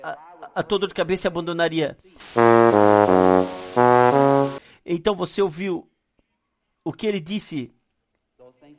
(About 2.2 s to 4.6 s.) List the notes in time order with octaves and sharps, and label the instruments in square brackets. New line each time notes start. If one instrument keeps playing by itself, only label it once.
[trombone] A#2
G#2
F#2
B2
C#3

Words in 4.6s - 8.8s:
Então você ouviu o que ele disse